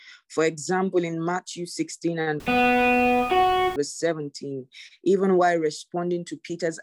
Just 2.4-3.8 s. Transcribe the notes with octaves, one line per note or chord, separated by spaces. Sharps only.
B3
F#4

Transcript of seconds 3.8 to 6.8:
verse 17, even while responding to Peter's